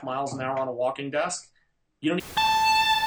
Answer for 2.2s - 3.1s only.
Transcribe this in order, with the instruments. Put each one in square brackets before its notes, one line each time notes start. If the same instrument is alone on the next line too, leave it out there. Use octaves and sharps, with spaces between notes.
[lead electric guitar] A5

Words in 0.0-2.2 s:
miles an hour on a walking desk, you don't